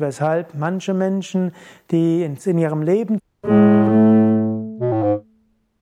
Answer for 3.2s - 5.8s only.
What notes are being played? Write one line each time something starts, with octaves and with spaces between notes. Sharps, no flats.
A2 G#3
A3
B2
A2
G#2